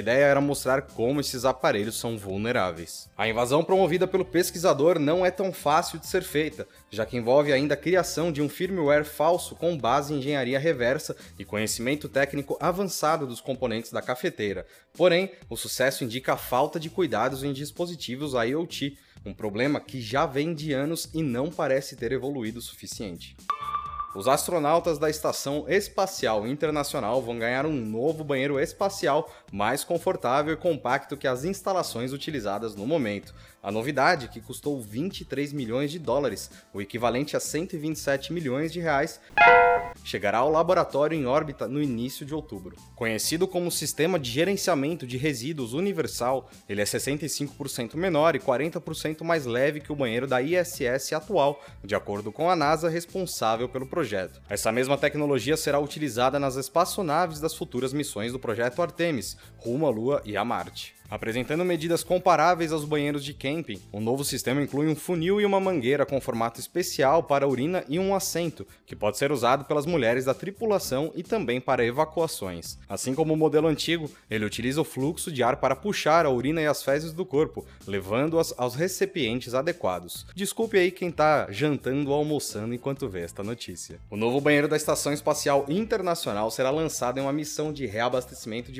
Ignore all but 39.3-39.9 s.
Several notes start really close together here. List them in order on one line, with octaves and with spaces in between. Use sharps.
G#5 F5 A#5 B4